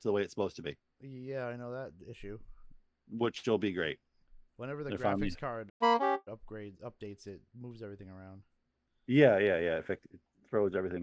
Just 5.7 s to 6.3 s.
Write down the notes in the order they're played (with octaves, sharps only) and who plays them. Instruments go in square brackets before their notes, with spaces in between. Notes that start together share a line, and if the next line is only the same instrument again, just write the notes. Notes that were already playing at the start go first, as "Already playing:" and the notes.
[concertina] A#3 B5
C#4 G4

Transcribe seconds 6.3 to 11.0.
upgrades updates, it moves everything around. Yeah, yeah, yeah. It throws everything